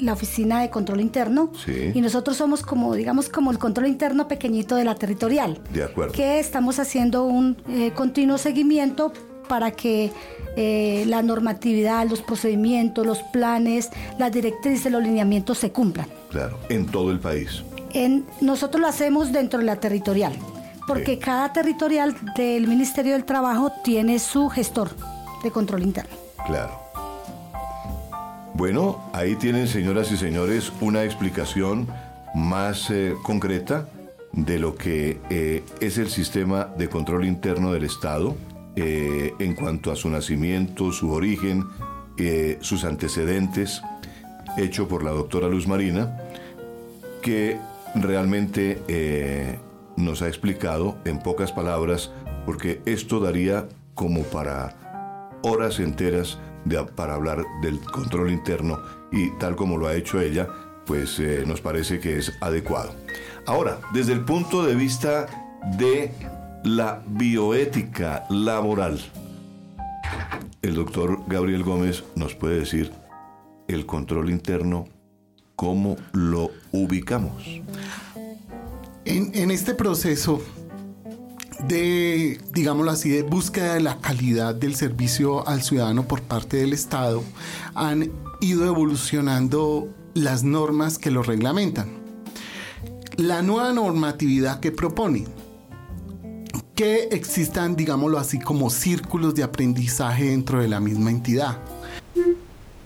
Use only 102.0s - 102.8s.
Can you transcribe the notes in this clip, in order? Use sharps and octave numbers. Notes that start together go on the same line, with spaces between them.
F4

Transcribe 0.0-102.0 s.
la Oficina de Control Interno. Sí. Y nosotros somos como, digamos, como el control interno pequeñito de la territorial. De acuerdo. Que estamos haciendo un eh, continuo seguimiento para que eh, la normatividad, los procedimientos, los planes, las directrices, los lineamientos se cumplan. Claro, en todo el país. En, nosotros lo hacemos dentro de la territorial, porque cada territorial del Ministerio del Trabajo tiene su gestor de control interno. Claro. Bueno, ahí tienen, señoras y señores, una explicación más eh, concreta de lo que eh, es el sistema de control interno del Estado eh, en cuanto a su nacimiento, su origen, sus antecedentes, hecho por la doctora Luz Marina, que realmente nos ha explicado en pocas palabras, porque esto daría como para horas enteras para hablar del control interno y tal como lo ha hecho ella, pues eh, nos parece que es adecuado. Ahora, desde el punto de vista de la bioética laboral, el doctor Gabriel Gómez nos puede decir el control interno, cómo lo ubicamos. En, este proceso de, digámoslo así, de búsqueda de la calidad del servicio al ciudadano por parte del Estado, han ido evolucionando las normas que lo reglamentan. La nueva normatividad que propone, que existan, digámoslo así, como círculos de aprendizaje dentro de la misma entidad,